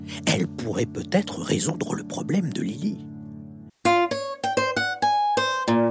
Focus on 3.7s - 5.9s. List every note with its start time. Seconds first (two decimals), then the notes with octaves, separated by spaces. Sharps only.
3.85 F4
4.11 C#5
4.44 G5
4.57 C5
4.76 F#5
5.02 G#5
5.37 C5
5.68 A#2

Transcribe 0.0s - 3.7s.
elle pourrait peut-être résoudre le problème de Lily.